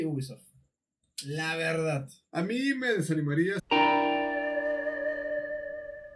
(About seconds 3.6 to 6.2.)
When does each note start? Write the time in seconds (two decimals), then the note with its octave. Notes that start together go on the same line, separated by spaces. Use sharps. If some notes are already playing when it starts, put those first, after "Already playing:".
3.71 D4 E4 A#4 D5 G5 A#5